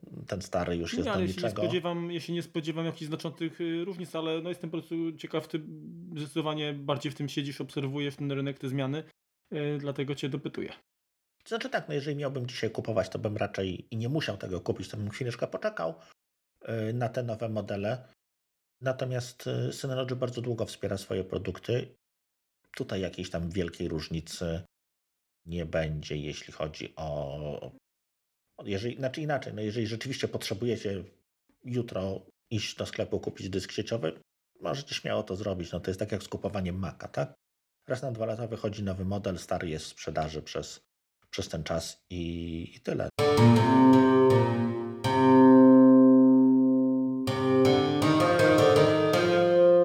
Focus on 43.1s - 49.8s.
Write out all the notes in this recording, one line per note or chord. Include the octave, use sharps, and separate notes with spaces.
D3
A#2
C3
C3
A#2
C3
C3
D3
D#3
F3
D#3
D3
D#3
F3